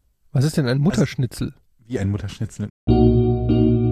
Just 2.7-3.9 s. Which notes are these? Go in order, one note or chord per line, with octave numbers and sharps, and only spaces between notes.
B1 A#2 A#3 D#4 F#4
B1 A#2 A#3 D#4 F#4